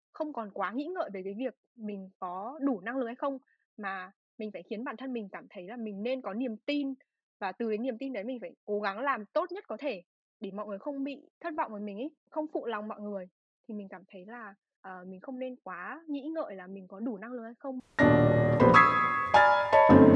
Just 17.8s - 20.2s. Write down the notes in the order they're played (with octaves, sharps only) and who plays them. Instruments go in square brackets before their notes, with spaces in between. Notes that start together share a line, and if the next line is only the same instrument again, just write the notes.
[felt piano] D#1 B2 D4 A#6
E1 A#1 B4 C5 B5
C#6 D#6 E6 G#6 B6 C7
D5 G#5 A#5 B5 F6 A6
C#5 D#5 A5 B5
G1 F#2 A3 C4 D#4